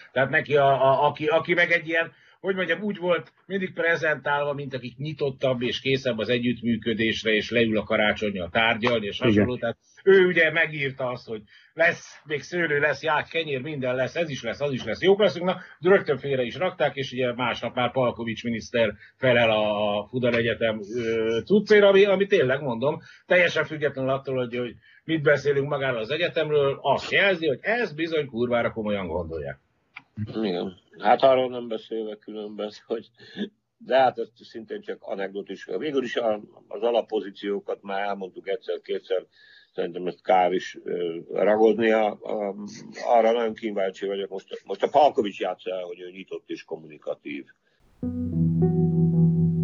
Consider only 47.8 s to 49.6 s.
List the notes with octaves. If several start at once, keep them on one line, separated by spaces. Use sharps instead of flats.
F#2 B3
F#2
E3 E4
E3
F#3 F#4
E3
E3
E3
F#2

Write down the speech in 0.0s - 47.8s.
Tehát neki, a, a, aki, aki meg egy ilyen, hogy mondjam, úgy volt mindig prezentálva, mint akik nyitottabb és készebb az együttműködésre, és leül a karácsonyjal tárgyalni, és hasonló. Tehát ő ugye megírta azt, hogy lesz, még szőlő lesz, ját, kenyér, minden lesz, ez is lesz, az is lesz, jók leszünk, na, rögtön félre is rakták, és ugye másnap már Palkovics miniszter felel a Fudar Egyetem cuccéra, ami, ami tényleg mondom, teljesen függetlenül attól, hogy, hogy mit beszélünk magáról az egyetemről, azt jelzi, hogy ez bizony kurvára komolyan gondolják. Igen. Hát arról nem beszélve különben, hogy de hát ez szintén csak anekdotis. Végül is az alapozíciókat már elmondtuk egyszer-kétszer, szerintem ezt kár is ragodnia. Arra nagyon kíváncsi vagyok. Most, most a Palkovics játsza el, hogy ő nyitott és kommunikatív.